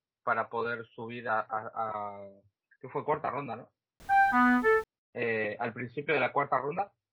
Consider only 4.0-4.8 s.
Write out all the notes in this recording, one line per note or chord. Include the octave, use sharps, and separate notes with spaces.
G5
B3
A4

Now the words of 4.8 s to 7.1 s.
Eh, al principio de la cuarta ronda